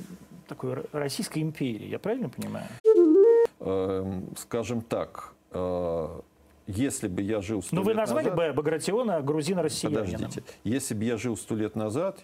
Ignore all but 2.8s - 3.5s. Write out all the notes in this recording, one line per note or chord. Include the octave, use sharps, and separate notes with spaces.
A4
F4
D#4
G4
A#4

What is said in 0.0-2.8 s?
такой Российской империи. Я правильно понимаю?